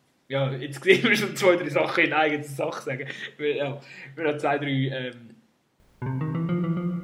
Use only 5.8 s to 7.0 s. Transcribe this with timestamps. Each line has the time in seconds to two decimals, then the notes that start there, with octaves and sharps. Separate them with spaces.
6.02 B2
6.06 C3
6.21 D#3
6.35 E3
6.49 F3
6.64 E3
6.77 F3